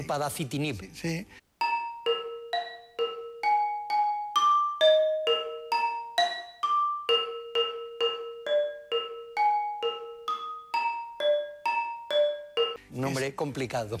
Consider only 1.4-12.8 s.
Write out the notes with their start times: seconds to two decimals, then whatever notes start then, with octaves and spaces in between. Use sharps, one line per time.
1.61 A#5
2.06 A#4
2.53 F5
2.99 A#4
3.43 G#5
3.90 G#5
4.36 D6
4.81 D#5
5.27 A#4
5.72 A#5
6.18 F5
6.63 D6
7.09 A#4
7.55 A#4
8.01 A#4
8.47 D5
8.92 A#4
9.37 G#5
9.83 A#4
10.28 D#6
10.74 A#5
11.20 D5
11.66 A#5
12.11 D5
12.57 A#4